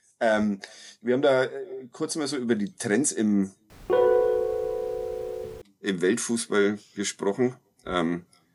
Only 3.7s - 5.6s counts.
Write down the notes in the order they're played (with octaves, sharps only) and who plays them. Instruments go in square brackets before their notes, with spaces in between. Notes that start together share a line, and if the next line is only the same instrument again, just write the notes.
[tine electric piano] F#4 A4 B4 C5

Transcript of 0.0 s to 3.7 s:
ähm, wir haben da äh, kurz mal so über die Trends im,